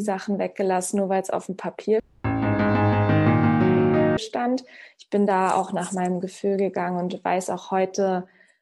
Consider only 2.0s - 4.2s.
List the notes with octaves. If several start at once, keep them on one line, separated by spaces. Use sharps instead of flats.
A1
G#2
G#2
G#2
G#2
D#3
A#2
A#2
F#3
F#3
D#4